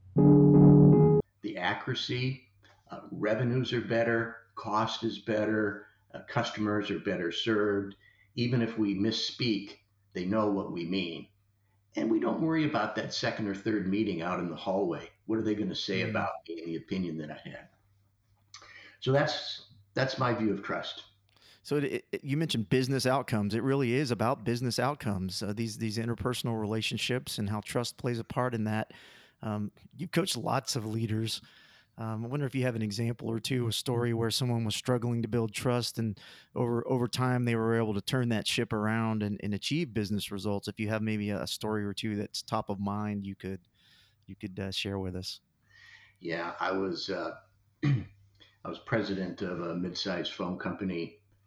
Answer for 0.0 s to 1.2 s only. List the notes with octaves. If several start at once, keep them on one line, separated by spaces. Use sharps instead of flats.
D3 F#3 B3 D4 G#4
D3 F#3 B3 D4 G#4
D#3 A#3 F4 G#4